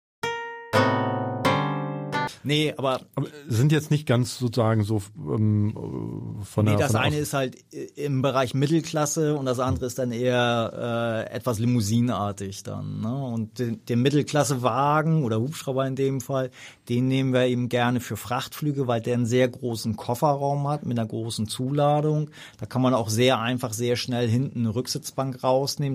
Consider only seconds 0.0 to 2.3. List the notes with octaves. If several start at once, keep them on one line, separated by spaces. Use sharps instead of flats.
A#4
A2 C3 B3 D#4 F#4
D3 G3 C#4 C5
B2 D4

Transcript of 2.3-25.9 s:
nee, aber, aber sind jetzt nicht ganz sozusagen so ähm, von der. Nee, das eine ist halt im Bereich Mittelklasse und das andere ist dann eher äh, etwas limousinenartig dann. Ne? Und den, den Mittelklassewagen oder Hubschrauber in dem Fall, den nehmen wir eben gerne für Frachtflüge, weil der einen sehr großen Kofferraum hat mit einer großen Zuladung da kann man auch sehr einfach, sehr schnell hinten eine Rücksitzbank rausnehmen,